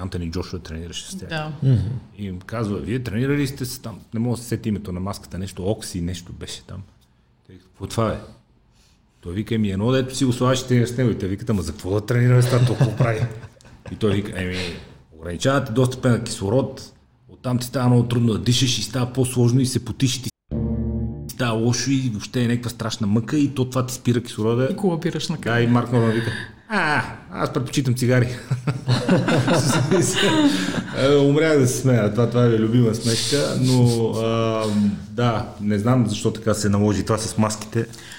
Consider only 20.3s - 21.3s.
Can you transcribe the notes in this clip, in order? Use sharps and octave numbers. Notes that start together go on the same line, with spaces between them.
D2 A#2